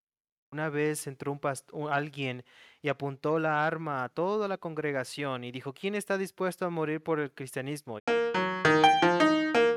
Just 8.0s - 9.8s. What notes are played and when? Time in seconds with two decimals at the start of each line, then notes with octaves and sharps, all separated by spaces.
8.08 A#3
8.34 F#3
8.65 D#3
8.84 G5
9.02 F3
9.20 D#4
9.55 A#3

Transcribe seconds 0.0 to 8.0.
Una vez entró alguien y apuntó la arma a toda la congregación y dijo, ¿quién está dispuesto a morir por el cristianismo?